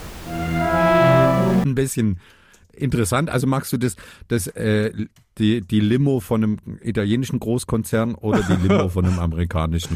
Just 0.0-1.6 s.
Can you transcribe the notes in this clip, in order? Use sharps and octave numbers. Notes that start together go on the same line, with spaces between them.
E2 F5
F3 E4 G#5
C3 D5
F#3 G3 A#3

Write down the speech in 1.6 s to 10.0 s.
ein bisschen interessant. Also magst du das, das äh, die, die Limo von einem italienischen Großkonzern oder die Limo von einem amerikanischen